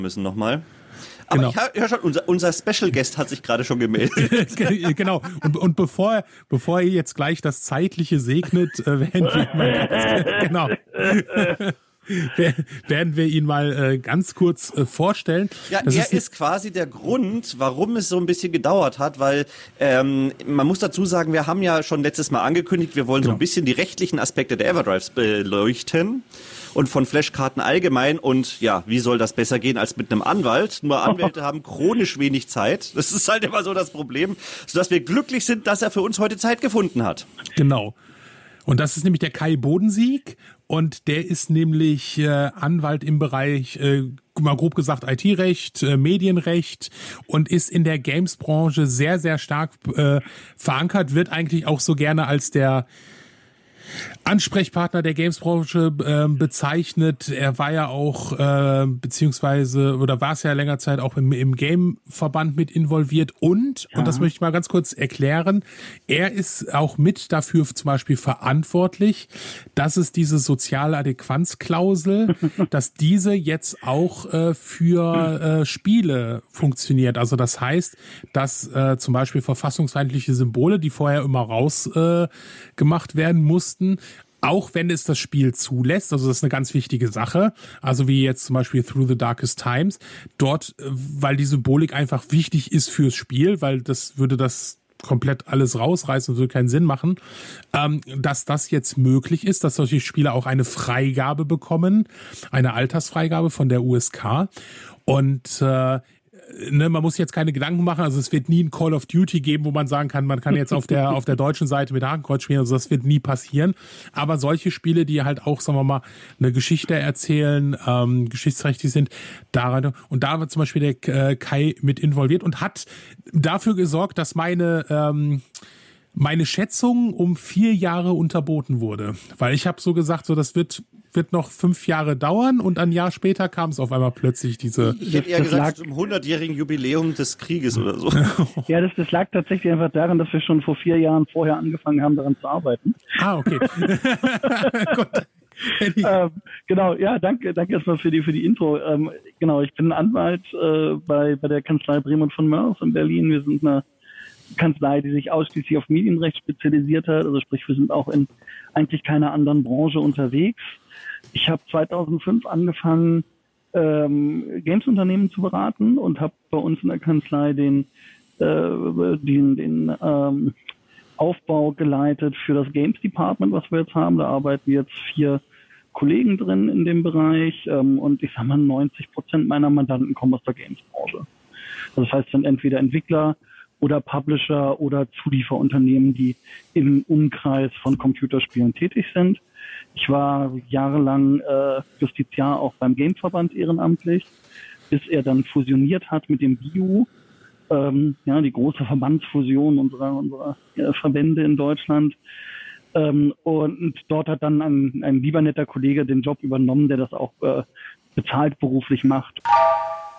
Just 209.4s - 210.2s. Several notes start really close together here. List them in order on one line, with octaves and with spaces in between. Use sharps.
A#5 G#5 D6 E5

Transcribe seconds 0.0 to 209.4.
müssen nochmal. Aber genau. ich höre schon, unser, unser Special Guest hat sich gerade schon gemeldet. genau. Und, und bevor, bevor ihr jetzt gleich das Zeitliche segnet, äh, werden wir mal ganz, genau. Werden wir ihn mal äh, ganz kurz äh, vorstellen. Ja, das er ist, ist, quasi der Grund, warum es so ein bisschen gedauert hat, weil ähm, man muss dazu sagen, wir haben ja schon letztes Mal angekündigt, wir wollen genau. so ein bisschen die rechtlichen Aspekte der Everdrives beleuchten und von Flashkarten allgemein. Und ja, wie soll das besser gehen als mit einem Anwalt? Nur Anwälte haben chronisch wenig Zeit. Das ist halt immer so das Problem, sodass wir glücklich sind, dass er für uns heute Zeit gefunden hat. Genau. Und das ist nämlich der Kai Bodensieg und der ist nämlich äh, Anwalt im Bereich, äh, mal grob gesagt, IT-Recht, äh, Medienrecht und ist in der Games-Branche sehr, sehr stark äh, verankert, wird eigentlich auch so gerne als der Ansprechpartner der Gamesbranche äh, bezeichnet. Er war ja auch, äh, beziehungsweise, oder war es ja länger Zeit auch im, im Game-Verband mit involviert und, ja. und das möchte ich mal ganz kurz erklären, er ist auch mit dafür zum Beispiel verantwortlich, dass es diese soziale Adäquanzklausel, dass diese jetzt auch äh, für äh, Spiele funktioniert. Also das heißt, dass äh, zum Beispiel verfassungsfeindliche Symbole, die vorher immer rausgemacht äh, gemacht werden mussten, auch wenn es das Spiel zulässt, also das ist eine ganz wichtige Sache, also wie jetzt zum Beispiel Through the Darkest Times, dort, äh, weil die Symbolik einfach wichtig ist fürs Spiel, weil das würde das komplett alles rausreißen und würde keinen Sinn machen, ähm, dass das jetzt möglich ist, dass solche Spiele auch eine Freigabe bekommen, eine Altersfreigabe von der USK. Und äh, ne, man muss jetzt keine Gedanken machen. Also es wird nie ein Call of Duty geben, wo man sagen kann, man kann jetzt auf der auf der deutschen Seite mit Hakenkreuz spielen. Also das wird nie passieren. Aber solche Spiele, die halt auch, sagen wir mal, eine Geschichte erzählen, ähm, geschichtsträchtig sind, daran und da war zum Beispiel der äh, Kai mit involviert und hat dafür gesorgt, dass meine ähm, meine Schätzung um vier Jahre unterboten wurde. Weil ich habe so gesagt, so das wird wird noch fünf Jahre dauern und ein Jahr später kam es auf einmal plötzlich diese. Ich hätte eher das gesagt, lag, zum hundertjährigen Jubiläum des Krieges oder so. ja, das, das lag tatsächlich einfach daran, dass wir schon vor vier Jahren vorher angefangen haben, daran zu arbeiten. Ah, okay. Gut. ähm, genau, ja, danke, danke erstmal für die für die Intro. Ähm, genau, ich bin Anwalt äh, bei bei der Kanzlei Bremen von Mörs in Berlin. Wir sind eine Kanzlei, die sich ausschließlich auf Medienrecht spezialisiert hat. Also sprich, wir sind auch in eigentlich keiner anderen Branche unterwegs. Ich habe 2005 angefangen, ähm, Games-Unternehmen zu beraten und habe bei uns in der Kanzlei den, äh, den, den ähm, Aufbau geleitet für das Games Department, was wir jetzt haben. Da arbeiten jetzt vier Kollegen drin in dem Bereich ähm, und ich sag mal 90 Prozent meiner Mandanten kommen aus der Games-Branche. Das heißt, sind entweder Entwickler oder Publisher oder Zulieferunternehmen, die im Umkreis von Computerspielen tätig sind. Ich war jahrelang äh, Justiziar auch beim Gameverband ehrenamtlich, bis er dann fusioniert hat mit dem BIU, ähm, ja, die große Verbandsfusion unserer, unserer äh, Verbände in Deutschland. Ähm, und dort hat dann ein, ein lieber netter Kollege den Job übernommen, der das auch äh, bezahlt beruflich macht.